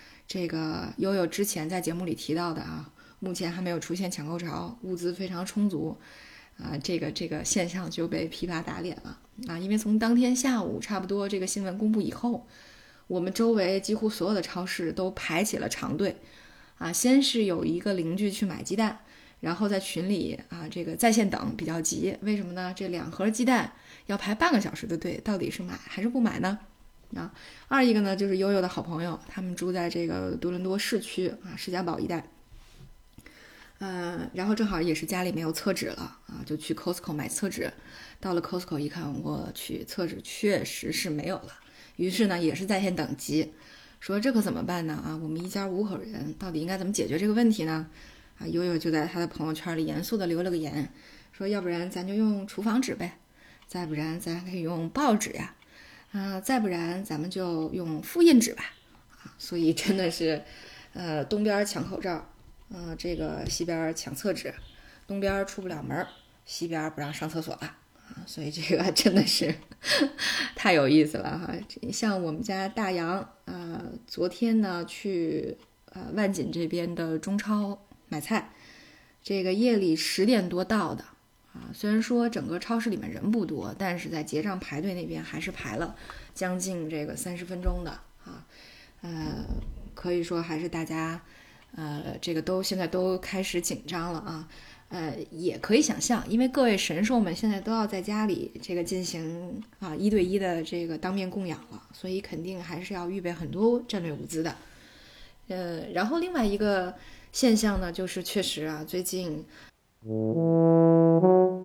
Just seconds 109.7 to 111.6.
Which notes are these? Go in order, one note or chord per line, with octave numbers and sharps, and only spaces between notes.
A2
E3
F#3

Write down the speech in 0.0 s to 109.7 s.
这个悠悠之前在节目里提到的啊。目前还没有出现抢购潮，物资非常充足，啊，这个这个现象就被批发打脸了啊！因为从当天下午差不多这个新闻公布以后，我们周围几乎所有的超市都排起了长队，啊，先是有一个邻居去买鸡蛋，然后在群里啊这个在线等比较急，为什么呢？这两盒鸡蛋要排半个小时的队，到底是买还是不买呢？啊，二一个呢就是悠悠的好朋友，他们住在这个多伦多市区啊士嘉堡一带。嗯，然后正好也是家里没有厕纸了啊，就去 Costco 买厕纸。到了 Costco 一看，我去，厕纸确实是没有了。于是呢，也是在线等急，说这可怎么办呢？啊，我们一家五口人，到底应该怎么解决这个问题呢？啊，悠悠就在他的朋友圈里严肃地留了个言，说要不然咱就用厨房纸呗，再不然咱可以用报纸呀，啊，再不然咱们就用复印纸吧。啊，所以真的是，呃，东边抢口罩。嗯，这个西边抢厕纸，东边出不了门，西边不让上厕所了啊！所以这个真的是太有意思了哈。像我们家大洋啊，昨天呢去呃万锦这边的中超买菜，这个夜里十点多到的啊。虽然说整个超市里面人不多，但是在结账排队那边还是排了将近这个三十分钟的啊。呃，可以说还是大家。呃，这个都现在都开始紧张了啊，呃，也可以想象，因为各位神兽们现在都要在家里这个进行啊一对一的这个当面供养了，所以肯定还是要预备很多战略物资的。呃，然后另外一个现象呢，就是确实啊，最近